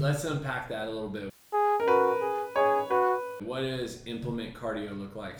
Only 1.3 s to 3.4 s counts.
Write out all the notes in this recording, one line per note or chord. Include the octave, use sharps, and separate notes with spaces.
G#4
A#4
F#4 B4
G#4
G#4 C#5
F#4 B4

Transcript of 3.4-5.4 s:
What does implement cardio look like?